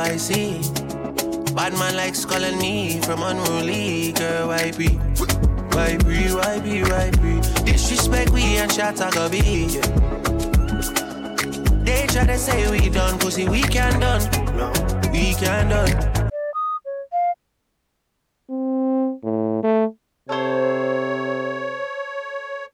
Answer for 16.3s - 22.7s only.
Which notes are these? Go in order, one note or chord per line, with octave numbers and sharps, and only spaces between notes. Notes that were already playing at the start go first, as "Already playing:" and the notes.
D5
D#6
C#5
F5
C4
A2
A3
C3 A4 C5 C#5